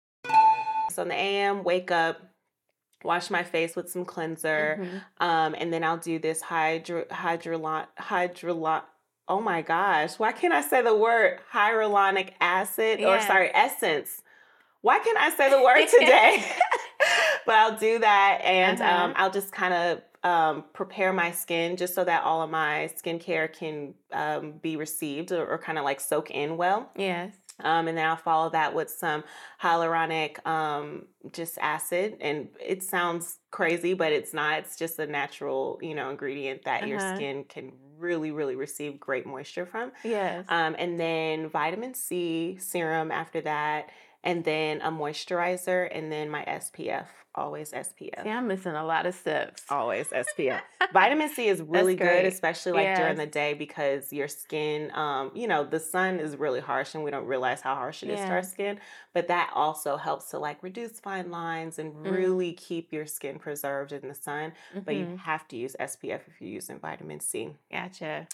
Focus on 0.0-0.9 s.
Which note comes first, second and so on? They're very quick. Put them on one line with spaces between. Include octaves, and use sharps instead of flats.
B4 A5 G#5